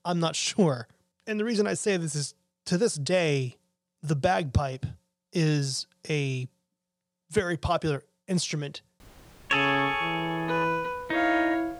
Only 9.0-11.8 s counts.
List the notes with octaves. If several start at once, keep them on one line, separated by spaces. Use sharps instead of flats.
C#3 G#4 A4 C#5 C#6
E3
B4
D#4 E4 C#5 F5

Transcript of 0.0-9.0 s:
I'm not sure. And the reason I say this is to this day, the bagpipe is a very popular instrument